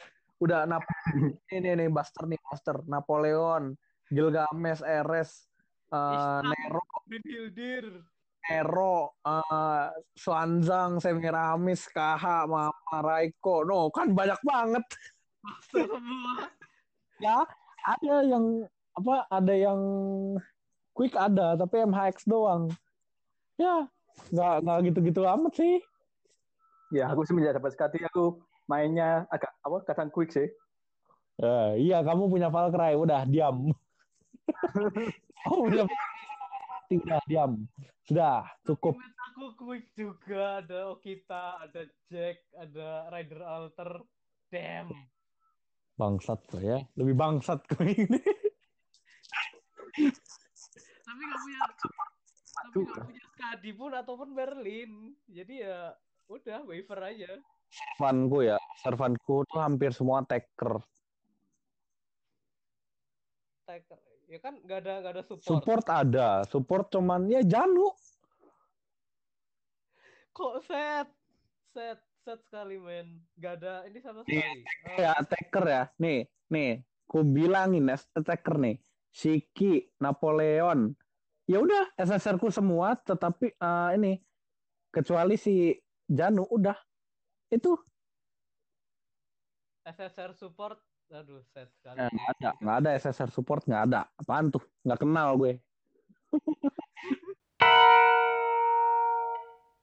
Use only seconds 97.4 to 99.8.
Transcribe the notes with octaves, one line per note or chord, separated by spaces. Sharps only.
A#4 E5 F#5 B5